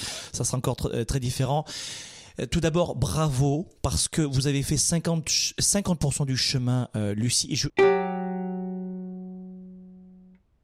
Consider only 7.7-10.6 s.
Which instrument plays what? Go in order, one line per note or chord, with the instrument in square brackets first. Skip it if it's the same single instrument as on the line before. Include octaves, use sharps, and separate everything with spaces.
[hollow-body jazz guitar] F#3 G4